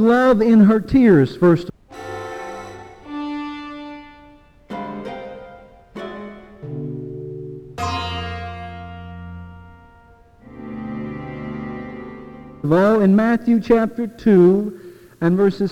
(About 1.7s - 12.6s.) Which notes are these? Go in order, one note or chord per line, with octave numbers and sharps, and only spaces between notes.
G2 C4 F4 F#4 A4 B6
D4
D3 G3 G#3 C5 F5 B5
A#4 C5 D#5 F5 G5
G#3 F#4 G#4 D5 E5
B2 D3
F2 A#3 C6 D#6
D2 B2 C4 G4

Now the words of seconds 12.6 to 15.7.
of all, in Matthew chapter 2 and verses